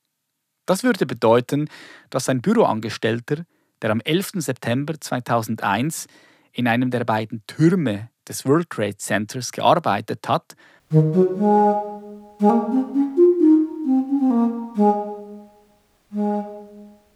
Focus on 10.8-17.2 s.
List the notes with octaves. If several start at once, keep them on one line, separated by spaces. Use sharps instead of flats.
D#3
F#3
G#3
G#3
A#3
C4
C#4
F4
D#4
C4
C#4
C4
A#3
G#3
G#3